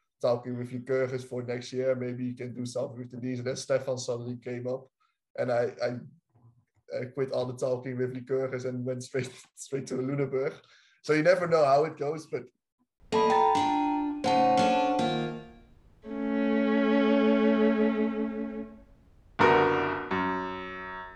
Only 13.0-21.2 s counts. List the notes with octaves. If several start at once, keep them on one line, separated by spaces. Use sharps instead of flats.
E2 A#3 A4 D#5 A5 B5
F4 G5 A#5 A6
D4 F4 G#5
A2 C#3 D#4 C5 F#5 A5
C#4 D4 A4
D#3 A#3 F4
A3 C#4
F#1 C2 D3 B3 F#4 A#4
F#2